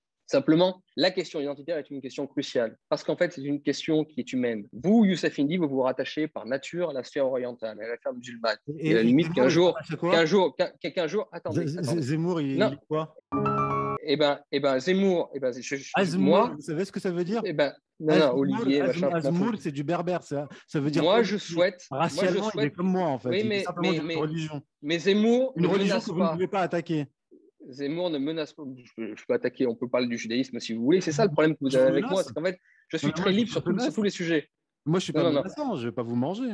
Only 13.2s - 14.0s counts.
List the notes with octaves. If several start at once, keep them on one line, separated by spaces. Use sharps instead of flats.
C#3 G#3 D6
E6
D6
C#6